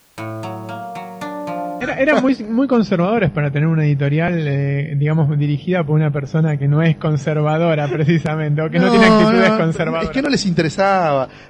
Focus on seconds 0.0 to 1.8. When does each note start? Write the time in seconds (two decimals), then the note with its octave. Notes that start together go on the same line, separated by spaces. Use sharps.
0.18 A2
0.43 F#3
0.69 A#3
0.95 F#3
1.21 D4
1.47 F3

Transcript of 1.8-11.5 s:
Era- eran muy, muy conservadores para tener una editorial, eh, digamos, dirigida por una persona que no es conservadora, precisamente, o que no, tiene actitudes no, conservadoras. Es que no les interesaba.